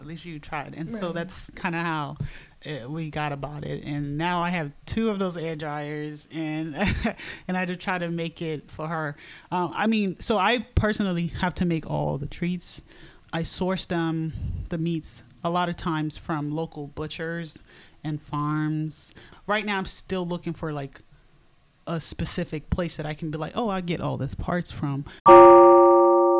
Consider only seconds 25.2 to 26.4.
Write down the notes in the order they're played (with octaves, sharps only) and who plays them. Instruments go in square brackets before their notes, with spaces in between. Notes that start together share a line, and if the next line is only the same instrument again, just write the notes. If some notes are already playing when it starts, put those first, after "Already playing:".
[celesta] F4 C#5 G5 A#5 D6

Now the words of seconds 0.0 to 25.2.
At least you tried. And so that's kind of how it, we got about it. And now I have two of those air dryers, and and I just try to make it for her. Um, I mean, so I personally have to make all the treats. I source them, the meats, a lot of times from local butchers and farms. Right now, I'm still looking for like a specific place that I can be like, oh, I get all this parts from.